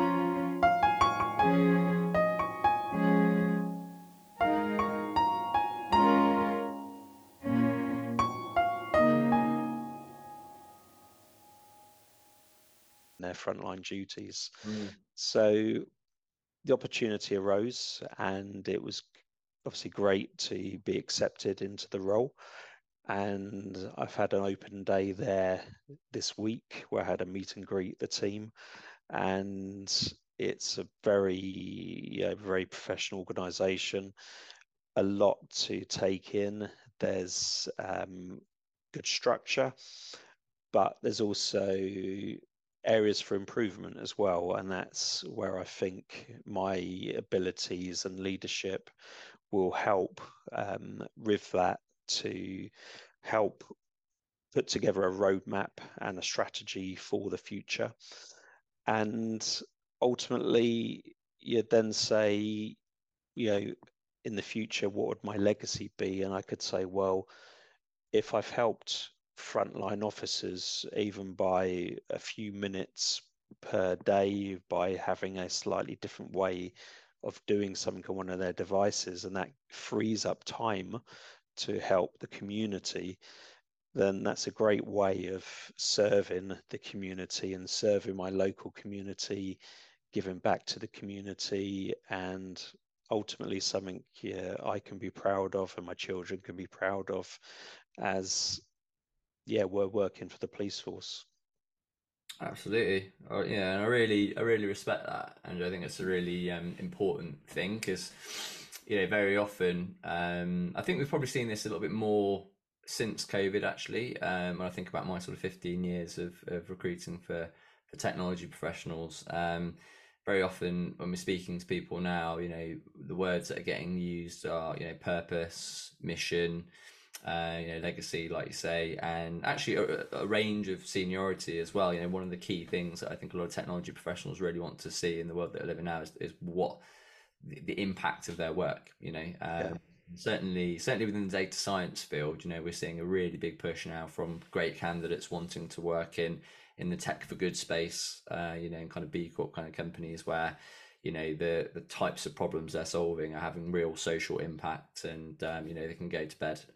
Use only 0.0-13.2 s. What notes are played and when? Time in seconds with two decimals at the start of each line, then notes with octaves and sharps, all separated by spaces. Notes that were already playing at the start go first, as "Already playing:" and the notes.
Already playing: F3 C#4 F4 A#5
0.63 F5
0.83 G#5
1.01 C#6
1.20 C#6
1.39 F3 C#4 G#4 G#5
2.14 D#5
2.39 C#6
2.64 G#5
2.90 F3 G#3 C#4 G#4
4.41 G#3 D#4 A#4 F5
4.79 C#6
5.16 A#5
5.54 G#5
5.92 G#3 C#4 F4 A#4 A#5
7.43 A#2 A#3 C#4
8.19 C#6
8.56 F5
8.94 C#3 A#3 D#4 D#5
9.32 G#5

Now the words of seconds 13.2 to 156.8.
their frontline duties mm. so the opportunity arose and it was obviously great to be accepted into the role. And I've had an open day there this week where I had a meet and greet the team. And it's a very, very professional organization, a lot to take in. There's um, good structure, but there's also areas for improvement as well. And that's where I think my abilities and leadership will help um, with that to help put together a roadmap and a strategy for the future. And ultimately, you'd then say, you know, in the future, what would my legacy be? And I could say, well, if I've helped frontline officers, even by a few minutes per day, by having a slightly different way of doing something on one of their devices, and that frees up time to help the community, then that's a great way of serving the community and serving my local community, giving back to the community, and ultimately something yeah, I can be proud of and my children can be proud of as yeah, we're working for the police force. Absolutely, oh, yeah, and I really, I really respect that, and I think it's a really um, important thing because, you know, very often, um, I think we've probably seen this a little bit more since COVID. Actually, um, when I think about my sort of fifteen years of, of recruiting for for technology professionals, um, very often when we're speaking to people now, you know, the words that are getting used are, you know, purpose, mission, uh, you know, legacy, like you say, and actually a, a, range of seniority as well. You know, one of the key things that I think a lot of technology professionals really want to see in the world that we are living now is, is what the, the, impact of their work. You know, um, yeah. certainly, certainly within the data science field, you know, we're seeing a really big push now from great candidates wanting to work in in the tech for good space. Uh, you know, in kind of B Corp kind of companies where you know the the types of problems they're solving are having real social impact and um, you know they can go to bed